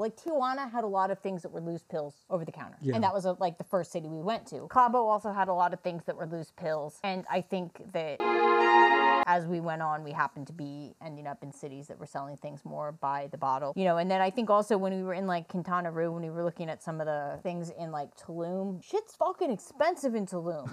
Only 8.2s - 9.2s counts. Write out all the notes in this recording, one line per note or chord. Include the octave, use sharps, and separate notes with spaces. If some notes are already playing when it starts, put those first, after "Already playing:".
Already playing: A#3 F4 G#4
A#5
C#4 F4 G#4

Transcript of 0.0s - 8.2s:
Like Tijuana had a lot of things that were loose pills over the counter, Yeah. and that was uh like the first city we went to. Cabo also had a lot of things that were loose pills, and I think that